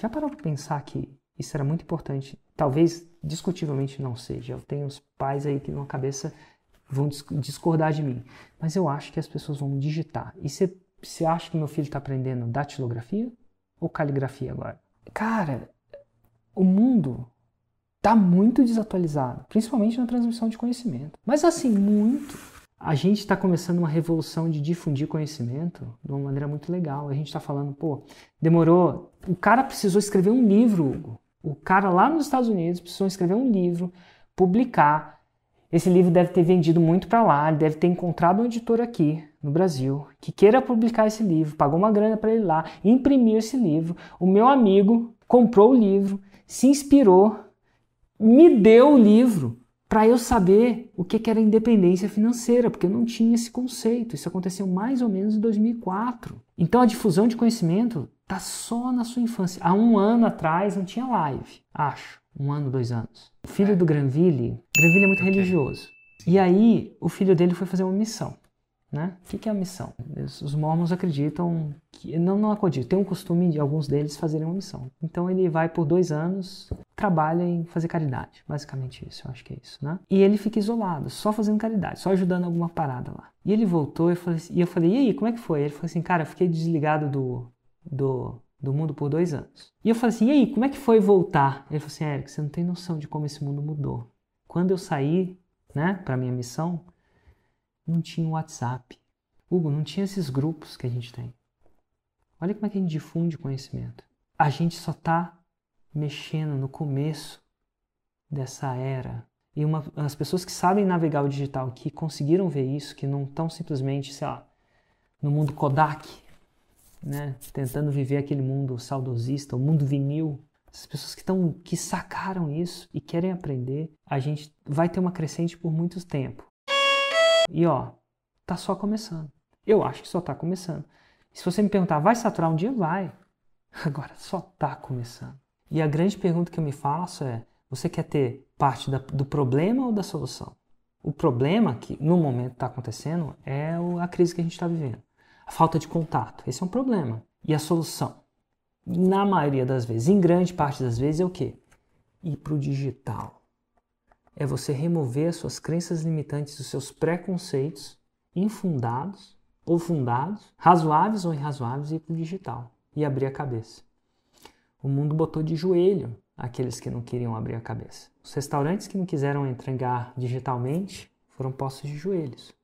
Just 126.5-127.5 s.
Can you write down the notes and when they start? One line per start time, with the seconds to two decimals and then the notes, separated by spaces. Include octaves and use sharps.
126.69 C#5
127.12 E5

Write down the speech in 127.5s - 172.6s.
E ó, tá só começando. Eu acho que só tá começando. E se você me perguntar, vai saturar um dia? Vai. Agora só tá começando. E a grande pergunta que eu me faço é: você quer ter parte da, do problema ou da solução? O problema que no momento está acontecendo é a crise que a gente está vivendo. A falta de contato. Esse é um problema. E a solução? Na maioria das vezes, em grande parte das vezes, é o quê? Ir para o digital. É você remover as suas crenças limitantes, os seus preconceitos infundados ou fundados, razoáveis ou irrazoáveis, e ir para o digital e abrir a cabeça. O mundo botou de joelho aqueles que não queriam abrir a cabeça. Os restaurantes que não quiseram entregar digitalmente foram postos de joelhos.